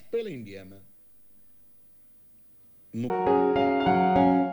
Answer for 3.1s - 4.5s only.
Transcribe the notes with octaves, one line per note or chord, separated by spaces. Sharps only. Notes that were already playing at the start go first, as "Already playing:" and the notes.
Already playing: F#3 F#4 A#4
C#4 G#4
C#4 F5
F5
F#3 F#5
C#4 F5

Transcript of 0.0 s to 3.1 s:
pela Indiana no